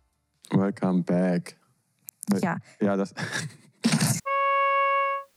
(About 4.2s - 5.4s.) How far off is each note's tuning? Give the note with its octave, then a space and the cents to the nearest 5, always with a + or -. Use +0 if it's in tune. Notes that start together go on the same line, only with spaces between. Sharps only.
C#5 -5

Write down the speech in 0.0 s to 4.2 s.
Welcome back. Ja. Ja, das.